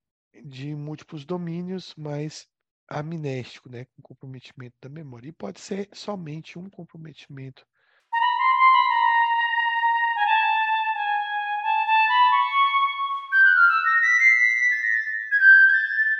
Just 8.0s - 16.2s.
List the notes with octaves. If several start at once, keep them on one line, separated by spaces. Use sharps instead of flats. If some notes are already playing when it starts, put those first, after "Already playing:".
A#5
B5
C6
C6
B5
A#5
G#5
A5
G#5
A5
A5
B5
C#6
G6
F#6
F6
E6
A#6
B6
C7
B6
A6
A#6
A6
G#6
G6
G#6
A6